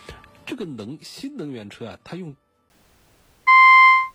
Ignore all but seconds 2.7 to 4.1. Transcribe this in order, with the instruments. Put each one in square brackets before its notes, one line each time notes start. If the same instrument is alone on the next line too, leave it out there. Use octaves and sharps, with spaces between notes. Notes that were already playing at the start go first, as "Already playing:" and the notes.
[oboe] C6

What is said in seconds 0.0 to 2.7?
这个能新能源车啊，它用